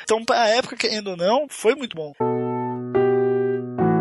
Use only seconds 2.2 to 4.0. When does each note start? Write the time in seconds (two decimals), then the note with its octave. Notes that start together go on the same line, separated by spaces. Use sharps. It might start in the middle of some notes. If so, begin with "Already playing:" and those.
Already playing: B2 A4
2.95 B2 G4
3.78 A2 E3 F#4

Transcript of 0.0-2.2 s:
Então, pra época, querendo ou não, foi muito bom.